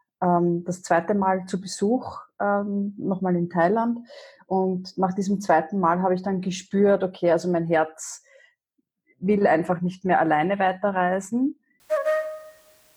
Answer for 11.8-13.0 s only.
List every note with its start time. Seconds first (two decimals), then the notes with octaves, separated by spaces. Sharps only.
11.90 D#5
11.97 C#5
12.04 D#5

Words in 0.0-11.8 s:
ähm, das zweite Mal zu Besuch, ähm, nochmal in Thailand. Und nach diesem zweiten Mal habe ich dann gespürt, okay, also mein Herz will einfach nicht mehr alleine weiterreisen.